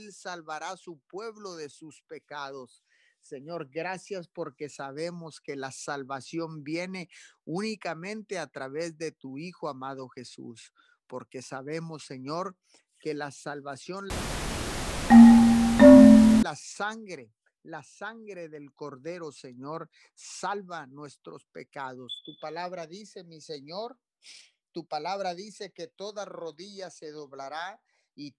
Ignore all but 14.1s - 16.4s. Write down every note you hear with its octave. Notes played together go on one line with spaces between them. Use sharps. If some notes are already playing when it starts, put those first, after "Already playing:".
A#3 G5
A3 C4 D5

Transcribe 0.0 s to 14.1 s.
él salvará su pueblo de sus pecados. Señor, gracias porque sabemos que la salvación viene únicamente a través de tu Hijo amado Jesús, porque sabemos, Señor, que la salvación,